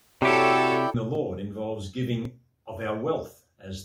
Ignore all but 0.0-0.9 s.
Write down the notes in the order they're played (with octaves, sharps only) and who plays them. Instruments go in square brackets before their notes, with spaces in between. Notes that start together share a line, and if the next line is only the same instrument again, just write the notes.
[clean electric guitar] C3 G4 [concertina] E4 D5 G5 [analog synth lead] F#4 [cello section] A4 C#5